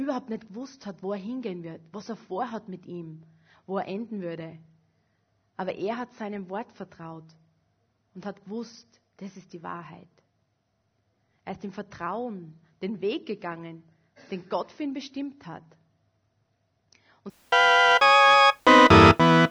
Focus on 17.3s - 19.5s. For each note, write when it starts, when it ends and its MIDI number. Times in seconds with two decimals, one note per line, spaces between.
17.52 17.97 71
17.52 17.97 77
17.52 17.97 79
18.01 18.50 73
18.01 18.50 80
18.01 18.50 87
18.67 18.87 59
18.67 18.87 60
18.67 18.87 63
18.67 18.87 71
18.90 19.11 40
18.90 19.11 43
18.90 19.11 58
18.90 19.11 64
18.90 19.11 69
18.90 19.11 87
19.20 19.45 52
19.20 19.45 59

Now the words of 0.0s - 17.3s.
überhaupt nicht gewusst hat, wo er hingehen wird, was er vorhat mit ihm, wo er enden würde. Aber er hat seinem Wort vertraut und hat gewusst, das ist die Wahrheit. Er ist im Vertrauen den Weg gegangen, den Gott für ihn bestimmt hat. Und